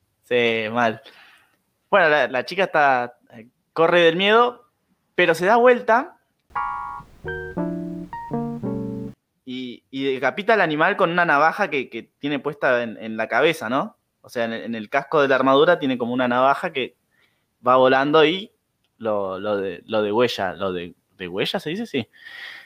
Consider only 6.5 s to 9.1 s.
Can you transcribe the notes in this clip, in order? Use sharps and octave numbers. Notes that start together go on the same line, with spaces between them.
G#5 A#5 B5 C#6 D6 F6
D#2 F#4 A#4 G6
F3 D4 E4
A#5
D3 A#3
B2 G3 A3 C#4 A4